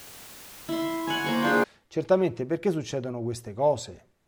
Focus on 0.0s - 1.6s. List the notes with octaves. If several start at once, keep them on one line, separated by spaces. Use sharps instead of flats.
E4 C6
C#5 F#5 G#5
A#3 C5 C#6
D4 F4 G#4 C5 G5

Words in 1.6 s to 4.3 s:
Certamente perché succedono queste cose?